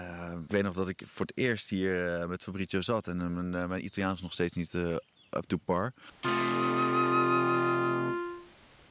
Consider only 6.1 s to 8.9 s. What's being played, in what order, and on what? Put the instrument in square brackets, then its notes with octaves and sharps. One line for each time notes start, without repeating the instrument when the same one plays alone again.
[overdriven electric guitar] C3 A3 [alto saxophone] F4 [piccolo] D#6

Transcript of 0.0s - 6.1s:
ik weet nog dat ik voor het eerst hier met Fabrizio zat en mijn, mijn Italiaans nog steeds niet up to par.